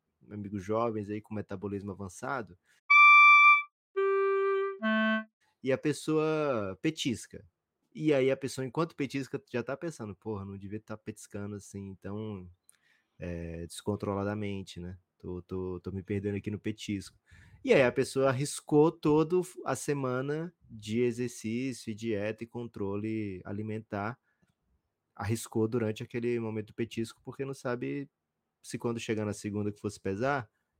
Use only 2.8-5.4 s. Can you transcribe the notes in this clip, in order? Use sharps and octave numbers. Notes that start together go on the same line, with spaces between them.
D6
G4
A3